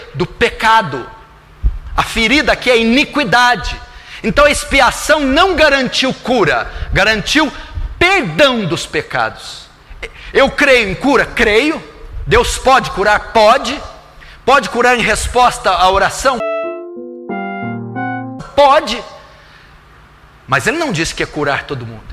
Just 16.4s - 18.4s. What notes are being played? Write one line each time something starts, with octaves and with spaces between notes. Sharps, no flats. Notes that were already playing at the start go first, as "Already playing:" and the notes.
Already playing: D4 A4 E5
F4
B3
G3 F5
A#2
C4 F#5